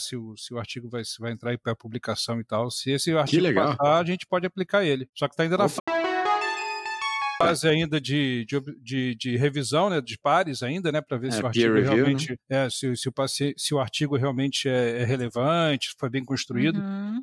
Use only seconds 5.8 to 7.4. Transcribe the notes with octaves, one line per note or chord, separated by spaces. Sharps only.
E4
F#4
G#4
A5
D#7
A5
C#6
G#5